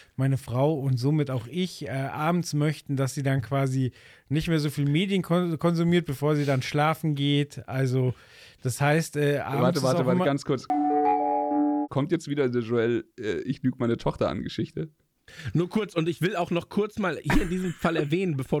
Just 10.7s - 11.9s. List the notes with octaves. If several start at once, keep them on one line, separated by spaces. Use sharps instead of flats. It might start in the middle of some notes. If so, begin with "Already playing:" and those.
Already playing: D4 F#5
A4
G#5
D5
D4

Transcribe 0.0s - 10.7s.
meine Frau und somit auch ich äh, abends möchten, dass sie dann quasi nicht mehr so viel Medien kon konsumiert, bevor sie dann schlafen geht. Also, das heißt, äh, abends Warte, warte, warte, ganz kurz.